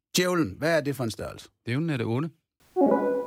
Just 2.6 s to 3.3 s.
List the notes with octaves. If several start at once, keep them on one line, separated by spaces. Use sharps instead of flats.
F#4
C#4
G#3
B4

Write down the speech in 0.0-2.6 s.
Djævlen, hvad er det for en størrelse? Dævnen er det onde.